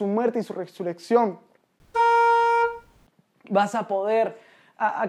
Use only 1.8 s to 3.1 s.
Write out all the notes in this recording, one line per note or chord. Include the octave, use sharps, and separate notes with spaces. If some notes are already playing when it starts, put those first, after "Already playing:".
A#4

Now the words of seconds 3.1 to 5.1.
vas a poder a,